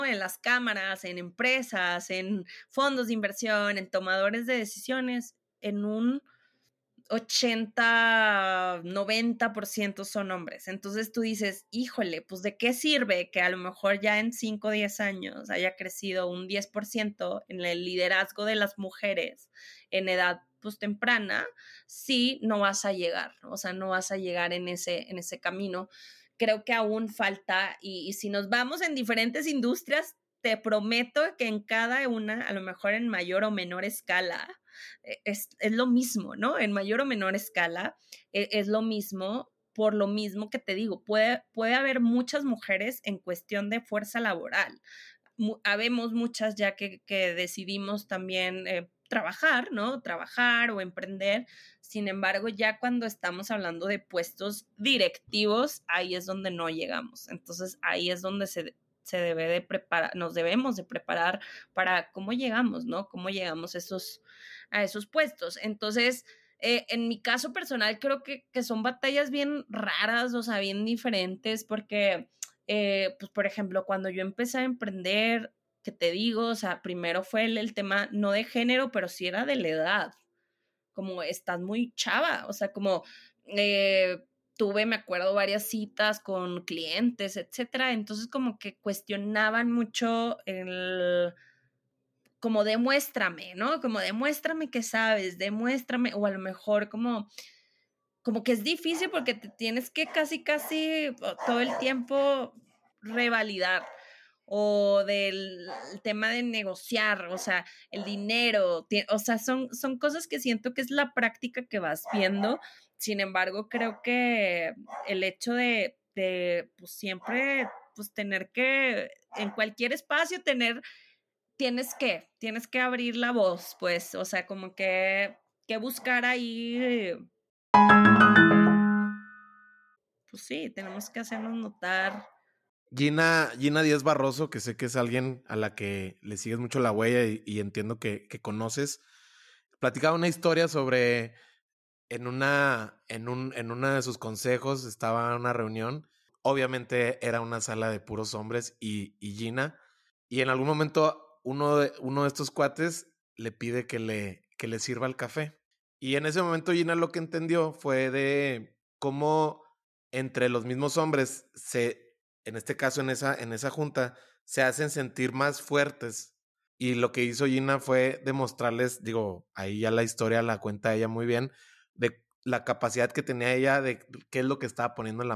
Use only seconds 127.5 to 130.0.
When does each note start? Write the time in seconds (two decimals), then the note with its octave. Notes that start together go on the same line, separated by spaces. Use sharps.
127.74 G#3 G#5 B5
127.89 G#3 E6 G#6
128.05 A2 E6 G#6
128.16 E6
128.20 G#3 D#6 F#6
128.36 E3 F#6 A6
128.51 G#3
128.67 G#3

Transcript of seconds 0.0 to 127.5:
En las cámaras, en empresas, en fondos de inversión, en tomadores de decisiones, en un 80, 90% son hombres. Entonces tú dices, híjole, pues de qué sirve que a lo mejor ya en 5 o 10 años haya crecido un 10% en el liderazgo de las mujeres en edad pues temprana, si no vas a llegar, o sea, no vas a llegar en ese, en ese camino creo que aún falta y, si nos vamos en diferentes industrias, te prometo que en cada una, a lo mejor en mayor o menor escala, eh, es, lo mismo, ¿no? En mayor o menor escala eh, es lo mismo, por lo mismo que te digo, puede, puede haber muchas mujeres en cuestión de fuerza laboral. habemos muchas ya que, decidimos también eh, trabajar, ¿no? Trabajar o emprender. Sin embargo, ya cuando estamos hablando de puestos directivos, ahí es donde no llegamos. Entonces, ahí es donde se, se debe de preparar, nos debemos de preparar para cómo llegamos, ¿no? Cómo llegamos esos, a esos puestos. Entonces, eh, en mi caso personal, creo que, que, son batallas bien raras, o sea, bien diferentes, porque, eh, pues, por ejemplo, cuando yo empecé a emprender, que te digo, o sea, primero fue el, tema no de género, pero sí era de la edad, como estás muy chava, o sea, como eh, tuve, me acuerdo, varias citas con clientes, etcétera, entonces como que cuestionaban mucho el como demuéstrame, ¿no? Como demuéstrame que sabes, demuéstrame, o a lo mejor como, como que es difícil porque te tienes que casi, casi todo el tiempo revalidar o del tema de negociar, o sea, el dinero, o sea, son, son cosas que siento que es la práctica que vas viendo. Sin embargo, creo que el hecho de, de pues siempre, pues tener que, en cualquier espacio, tener, tienes que, tienes que abrir la voz, pues, o sea, como que, que buscar ahí,